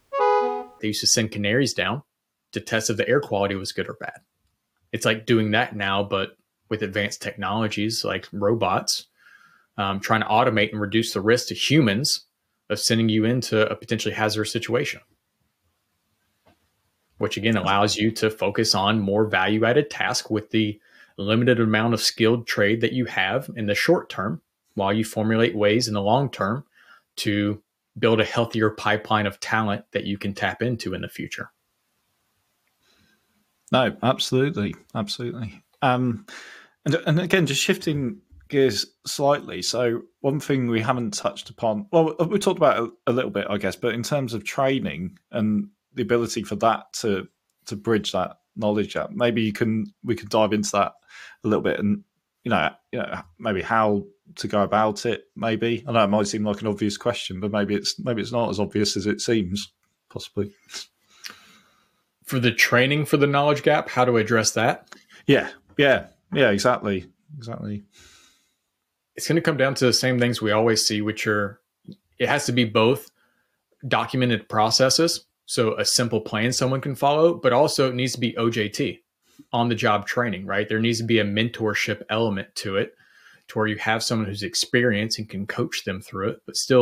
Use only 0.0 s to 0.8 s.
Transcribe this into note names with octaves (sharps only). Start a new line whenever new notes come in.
C#5
G#4 B4
B3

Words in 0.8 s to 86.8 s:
They used to send canaries down to test if the air quality was good or bad. It's like doing that now, but with advanced technologies like robots, um, trying to automate and reduce the risk to humans of sending you into a potentially hazardous situation. Which again allows you to focus on more value added tasks with the limited amount of skilled trade that you have in the short term while you formulate ways in the long term to build a healthier pipeline of talent that you can tap into in the future. No, absolutely, absolutely. Um, and and again, just shifting gears slightly. So one thing we haven't touched upon, well, uh, we talked about a, a little bit, I guess, but in terms of training and the ability for that to to bridge that knowledge gap, maybe you can we could dive into that a little bit and you know, you know, maybe how to go about it. Maybe I know it might seem like an obvious question, but maybe it's maybe it's not as obvious as it seems. Possibly. For the training for the knowledge gap, how to address that? Yeah, yeah, yeah. Exactly, exactly. It's going to come down to the same things we always see, which are it has to be both documented processes, so a simple plan someone can follow, but also it needs to be OJT on the job training, right? There needs to be a mentorship element to it to where you have someone who's experienced and can coach them through it, but still